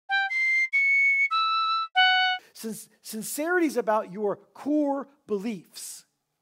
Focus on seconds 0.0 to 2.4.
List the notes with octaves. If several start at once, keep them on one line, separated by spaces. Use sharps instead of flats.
G5
C7
C#7
E6
F#5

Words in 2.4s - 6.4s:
Since sincerity is about your core beliefs.